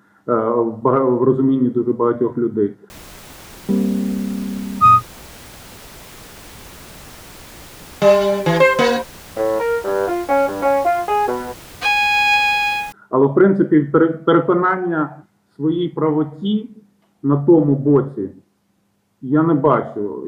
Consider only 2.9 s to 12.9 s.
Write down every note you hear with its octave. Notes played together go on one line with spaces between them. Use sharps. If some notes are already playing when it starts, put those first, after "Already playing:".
G3 A#3 C4
F#2 A#2 D#6
G3
E3
C5
A#3
A2
A#4
G2
F4
C#4
G2
C#4
F4
G#4
B2
G#5